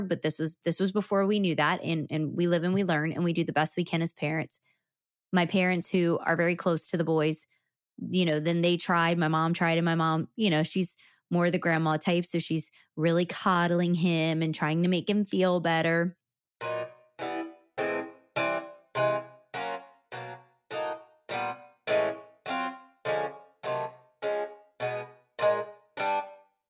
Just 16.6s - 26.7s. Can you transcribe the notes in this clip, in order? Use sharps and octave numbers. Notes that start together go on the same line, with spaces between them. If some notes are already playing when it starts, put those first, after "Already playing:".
A#2 F#3 B3 D#4
E3 G3 B3 E4
A2 E3 G#3 C4
E3 G3 C4
C3 E3 G#3
F#3 A#3 C#4 F4
B2 F#3 A#3
A2 F#3 A#3 D#4
A#2 G3 B3
A2 E3 G#3 C#4
F#3 A3 C4 F4
D3 F3 G#3 C#4
C3 D#3 F#3 A3
F3 G#3 C#4
B2 G#3 B3
A#2 F3 G#3
G3 B3 D4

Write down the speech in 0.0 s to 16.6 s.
But this was this was before we knew that. And and we live and we learn and we do the best we can as parents. My parents who are very close to the boys, you know, then they tried. My mom tried, and my mom, you know, she's more the grandma type. So she's really coddling him and trying to make him feel better.